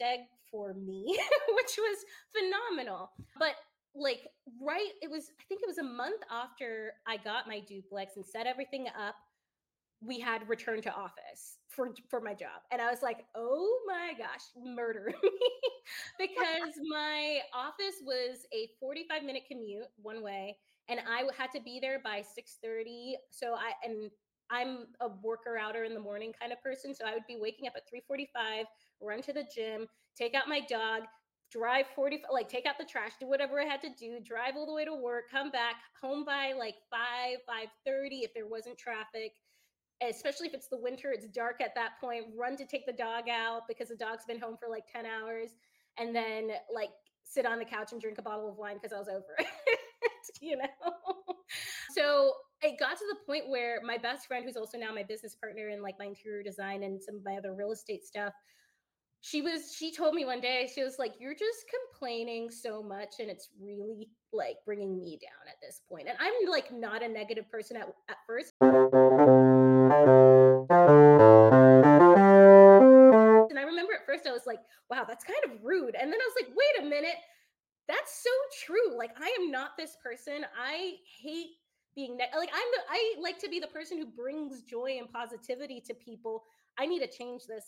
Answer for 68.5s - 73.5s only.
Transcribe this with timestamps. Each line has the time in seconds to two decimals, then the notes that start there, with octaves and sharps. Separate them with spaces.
68.61 C3
68.72 C3
68.93 C3
69.09 C3
69.18 D3
69.26 C3
69.90 D3
70.06 C3
70.70 F3
70.87 D3
71.19 A2
71.51 C3
71.83 D3
71.99 F3
72.15 G3
72.80 C4
73.12 A3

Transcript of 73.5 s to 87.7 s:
And i remember at first i was like wow that's kind of rude. And then i was like wait a minute. That's so true. Like i am not this person. I hate being ne- like i'm the i like to be the person who brings joy and positivity to people. I need to change this.